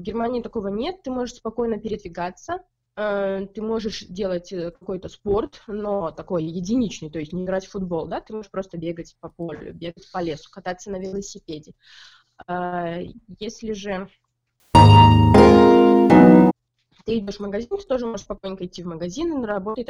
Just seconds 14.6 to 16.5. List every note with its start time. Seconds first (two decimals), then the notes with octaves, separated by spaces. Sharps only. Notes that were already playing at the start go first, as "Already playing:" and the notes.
14.75 D#2 G#2 A#5
15.34 G#3 C4 F4 A#4
16.10 E3 F#3 B3 D#4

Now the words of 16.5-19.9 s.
ты идешь в магазин, ты тоже можешь спокойненько идти в магазин, работает